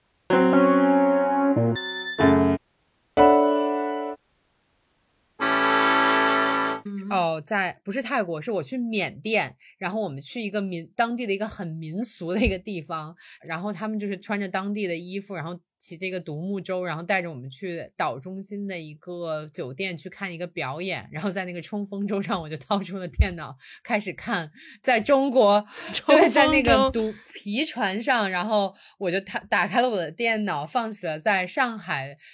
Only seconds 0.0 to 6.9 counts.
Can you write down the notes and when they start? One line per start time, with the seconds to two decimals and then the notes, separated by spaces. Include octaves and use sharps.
0.30 F#3 C4
0.53 C#4
1.56 A#2
1.76 A6
2.18 F#2 C#3 A3
3.17 D4 A4 C#5 E5 F#5 B5
5.41 A2 E3 G3 C#4 E4 A4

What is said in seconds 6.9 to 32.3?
哦，在不是泰国，是我去缅甸，然后我们去一个民当地的一个很民俗的一个地方，然后他们就是穿着当地的衣服，然后。骑这个独木舟，然后带着我们去岛中心的一个酒店去看一个表演，然后在那个冲锋舟上，我就掏出了电脑开始看。在中国，对，在那个独皮船上，然后我就打打开了我的电脑，放起了在上海